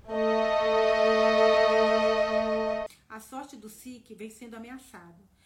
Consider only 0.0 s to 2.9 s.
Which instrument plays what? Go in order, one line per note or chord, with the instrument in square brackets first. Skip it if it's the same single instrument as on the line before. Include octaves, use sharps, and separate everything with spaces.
[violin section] A3 D#5